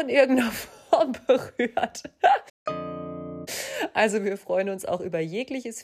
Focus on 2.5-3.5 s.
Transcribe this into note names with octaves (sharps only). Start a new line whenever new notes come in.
F2 D3 D#5